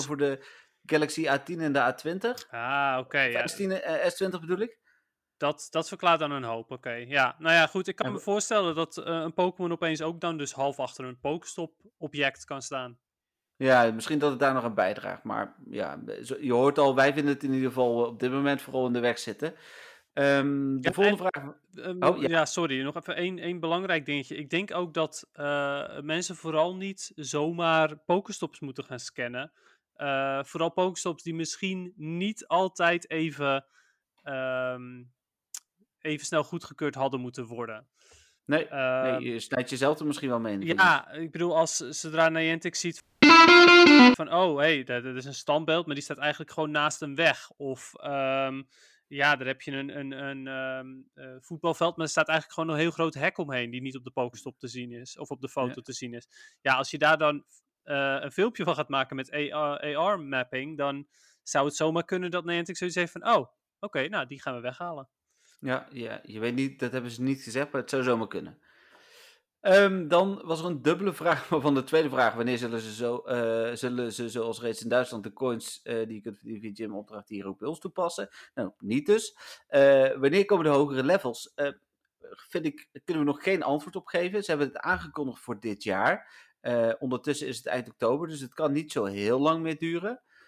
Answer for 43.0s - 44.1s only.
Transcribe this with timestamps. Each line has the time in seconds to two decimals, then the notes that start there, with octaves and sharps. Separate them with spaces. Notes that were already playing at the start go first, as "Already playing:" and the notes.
43.23 D4
43.29 E4
43.48 F4
43.68 F4
43.87 D4
43.99 B3